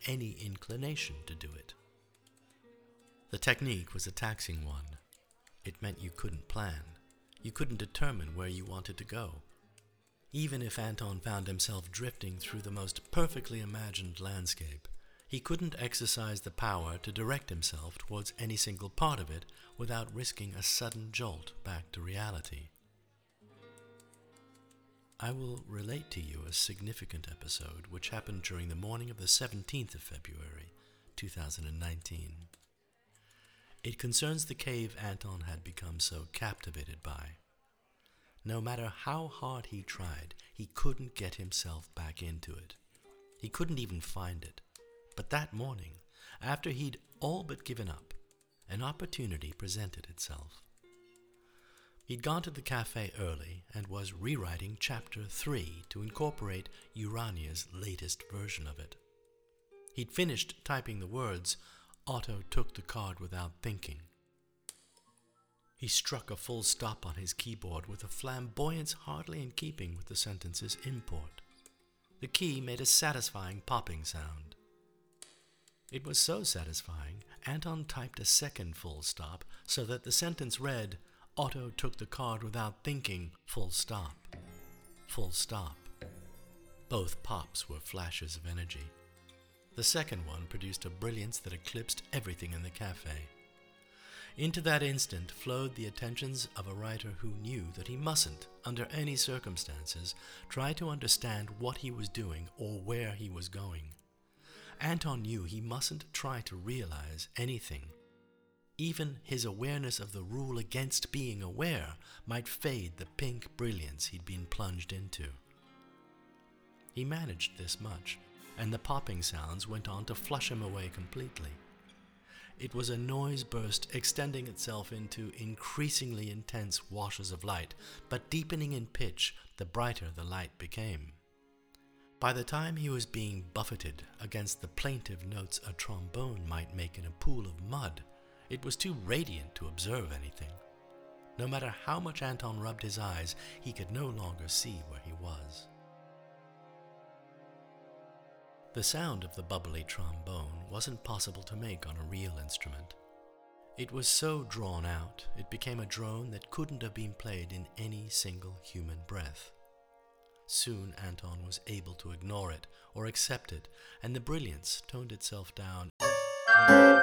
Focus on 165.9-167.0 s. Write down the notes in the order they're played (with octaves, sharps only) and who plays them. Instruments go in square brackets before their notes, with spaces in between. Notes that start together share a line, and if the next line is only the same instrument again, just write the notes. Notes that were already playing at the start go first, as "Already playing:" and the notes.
[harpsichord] C#5 D5 A#5
[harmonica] F5 G5 D6 [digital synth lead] G6
[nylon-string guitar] C#4 G4 C5 [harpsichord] A4 B4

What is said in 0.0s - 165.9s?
any inclination to do it. The technique was a taxing one. It meant you couldn't plan. You couldn't determine where you wanted to go. Even if Anton found himself drifting through the most perfectly imagined landscape, he couldn't exercise the power to direct himself towards any single part of it without risking a sudden jolt back to reality. I will relate to you a significant episode which happened during the morning of the 17th of February, 2019. It concerns the cave Anton had become so captivated by. No matter how hard he tried, he couldn't get himself back into it. He couldn't even find it. But that morning, after he'd all but given up, an opportunity presented itself. He'd gone to the cafe early and was rewriting chapter 3 to incorporate Urania's latest version of it. He'd finished typing the words, Otto took the card without thinking. He struck a full stop on his keyboard with a flamboyance hardly in keeping with the sentence's import. The key made a satisfying popping sound. It was so satisfying, Anton typed a second full stop so that the sentence read, Otto took the card without thinking, full stop. Full stop. Both pops were flashes of energy. The second one produced a brilliance that eclipsed everything in the cafe. Into that instant flowed the attentions of a writer who knew that he mustn't, under any circumstances, try to understand what he was doing or where he was going. Anton knew he mustn't try to realize anything. Even his awareness of the rule against being aware might fade the pink brilliance he'd been plunged into. He managed this much, and the popping sounds went on to flush him away completely. It was a noise burst extending itself into increasingly intense washes of light, but deepening in pitch the brighter the light became. By the time he was being buffeted against the plaintive notes a trombone might make in a pool of mud, it was too radiant to observe anything. No matter how much Anton rubbed his eyes, he could no longer see where he was. The sound of the bubbly trombone wasn't possible to make on a real instrument. It was so drawn out, it became a drone that couldn't have been played in any single human breath. Soon Anton was able to ignore it or accept it, and the brilliance toned itself down